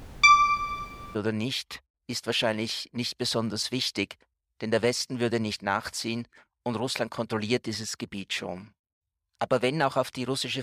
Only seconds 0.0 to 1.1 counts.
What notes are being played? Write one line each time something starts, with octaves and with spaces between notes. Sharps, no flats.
D6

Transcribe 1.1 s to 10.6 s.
oder nicht, ist wahrscheinlich nicht besonders wichtig, denn der Westen würde nicht nachziehen und Russland kontrolliert dieses Gebiet schon. Aber wenn auch auf die russische